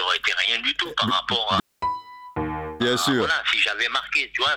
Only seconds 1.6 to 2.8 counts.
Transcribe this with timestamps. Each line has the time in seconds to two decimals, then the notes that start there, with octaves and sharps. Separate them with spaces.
1.82 B5
2.36 D#2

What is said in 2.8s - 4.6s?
Bien sûr. voilà, si j'avais marqué, tu vois.